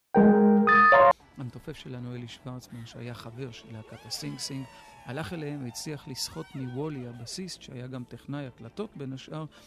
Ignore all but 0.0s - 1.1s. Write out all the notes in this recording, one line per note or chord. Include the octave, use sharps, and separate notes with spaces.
G#3 A#4 G5
D#6 A6
C#5 F5 A#5 C6